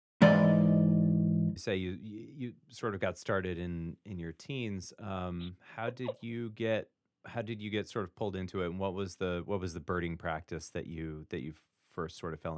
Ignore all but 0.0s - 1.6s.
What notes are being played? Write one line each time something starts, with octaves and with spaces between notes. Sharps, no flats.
G#2 E3 D5 D#5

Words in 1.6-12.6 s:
say you you you sort of got started in in your teens. Um, how did you get how did you get sort of pulled into it? And what was the what was the birding practice that you that you first sort of fell